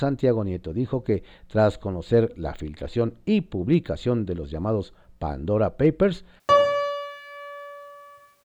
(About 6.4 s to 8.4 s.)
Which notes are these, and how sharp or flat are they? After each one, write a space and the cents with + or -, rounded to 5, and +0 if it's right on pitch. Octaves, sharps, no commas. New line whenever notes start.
D5 -45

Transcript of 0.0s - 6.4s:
Santiago Nieto dijo que tras conocer la filtración y publicación de los llamados Pandora Papers,